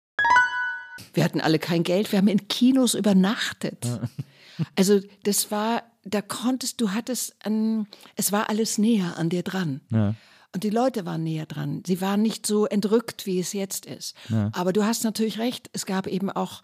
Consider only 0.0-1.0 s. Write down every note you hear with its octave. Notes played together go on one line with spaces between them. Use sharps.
G#6
A#5
B5
F#6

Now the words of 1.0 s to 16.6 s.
Wir hatten alle kein Geld, wir haben in Kinos übernachtet. Also das war, da konntest, du hattest, ein, es war alles näher an dir dran. Und die Leute waren näher dran. Sie waren nicht so entrückt, wie es jetzt ist. Aber du hast natürlich recht, es gab eben auch,